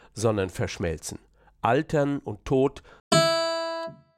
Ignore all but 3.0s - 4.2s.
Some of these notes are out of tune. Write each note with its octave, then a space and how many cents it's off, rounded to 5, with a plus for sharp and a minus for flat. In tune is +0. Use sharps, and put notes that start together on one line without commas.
E4 +0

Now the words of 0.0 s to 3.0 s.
sondern verschmelzen. Altern und Tod